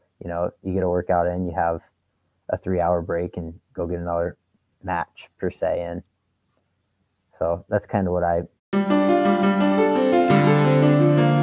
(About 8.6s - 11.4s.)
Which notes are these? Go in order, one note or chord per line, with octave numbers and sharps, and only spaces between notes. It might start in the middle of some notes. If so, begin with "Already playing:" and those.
G3
D4
F4
G3
G3
D4
A4
C4
F4
D3 G3
A4
C4
D4
F3
A#3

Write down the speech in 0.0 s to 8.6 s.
you know, you get a workout in, you have a three hour break and go get another match per se in. So that's kind of what I